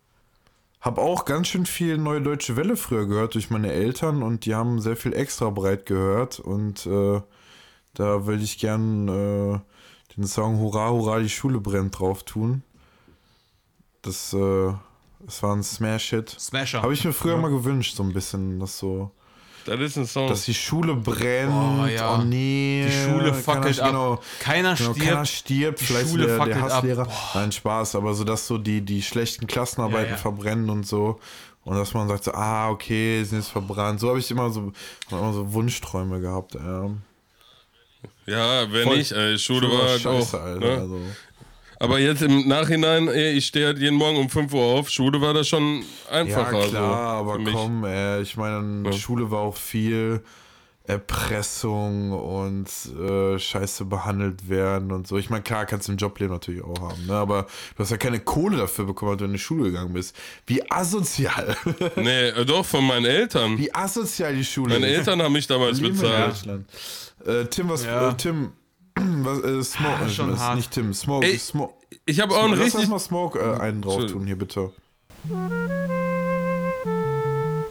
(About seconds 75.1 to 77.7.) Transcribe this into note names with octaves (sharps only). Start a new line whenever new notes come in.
D#3
F3 F#4 A4
A#4
C#5
C5
F3 A4
C#3
C#3
D#3